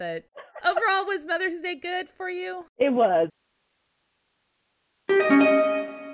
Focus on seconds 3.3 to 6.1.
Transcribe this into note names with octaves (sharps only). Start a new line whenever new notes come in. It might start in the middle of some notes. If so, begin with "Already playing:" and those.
G4
D#5
C#4
D#5